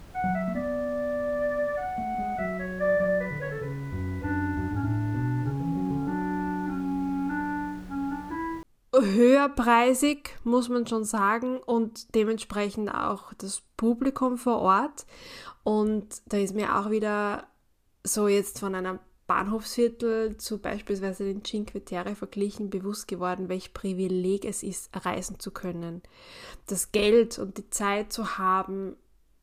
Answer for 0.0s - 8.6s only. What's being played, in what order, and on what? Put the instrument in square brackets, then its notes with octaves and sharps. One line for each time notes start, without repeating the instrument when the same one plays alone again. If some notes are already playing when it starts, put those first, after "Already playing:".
[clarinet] F#5
[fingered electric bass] F#3
[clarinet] E5
[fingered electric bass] A3
[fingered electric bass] B3 [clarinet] D5
[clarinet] F#5
[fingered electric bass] A3
G#3
[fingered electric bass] F#3 [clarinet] E5
[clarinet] C#5
D5
[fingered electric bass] F#3 [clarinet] D5
[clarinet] B4
[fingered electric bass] D3
[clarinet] C#5
A4
[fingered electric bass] C#3 [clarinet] B4
[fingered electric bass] F#2
[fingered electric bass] F#2 [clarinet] D4
[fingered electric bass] F#2
[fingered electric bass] G#2 [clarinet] C#4
[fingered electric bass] A2 [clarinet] D4
[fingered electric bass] B2
[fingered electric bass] C#3 [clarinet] C#4
[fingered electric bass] E3
F#3
D3
[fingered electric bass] F#3 [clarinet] D4
[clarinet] C#4
D4
C#4
D4
E4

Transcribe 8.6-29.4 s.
höherpreisig, muss man schon sagen, und dementsprechend auch das Publikum vor Ort. Und da ist mir auch wieder so jetzt von einer Bahnhofsviertel zu beispielsweise den Cinque Terre verglichen bewusst geworden, welch Privileg es ist, reisen zu können. Das Geld und die Zeit zu haben,